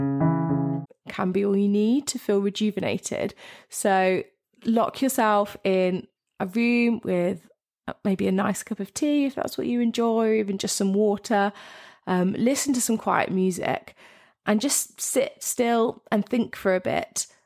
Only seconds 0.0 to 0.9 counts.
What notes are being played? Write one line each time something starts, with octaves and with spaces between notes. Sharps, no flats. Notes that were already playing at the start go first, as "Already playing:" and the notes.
Already playing: C#3
E3
C#3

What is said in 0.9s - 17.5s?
can be all you need to feel rejuvenated. So, lock yourself in a room with maybe a nice cup of tea if that's what you enjoy, or even just some water. Um, listen to some quiet music and just sit still and think for a bit.